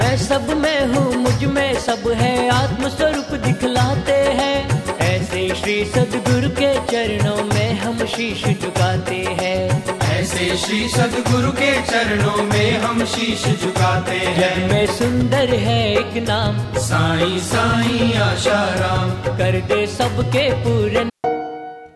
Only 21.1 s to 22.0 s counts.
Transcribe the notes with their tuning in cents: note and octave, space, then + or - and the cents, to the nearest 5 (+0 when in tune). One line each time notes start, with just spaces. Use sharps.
A#4 +0 F#5 +0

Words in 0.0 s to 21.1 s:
मैं सब में हूँ मुझमें सब है आत्म स्वरूप दिखलाते हैं। ऐसे श्री सदगुरु के चरणों में हम शीश झुकाते हैं। ऐसे श्री सदगुरु के चरणों में हम शीश झुकाते हैं। में सुंदर है एक नाम। साईं साईं आशाराम कर दे सबके पूरन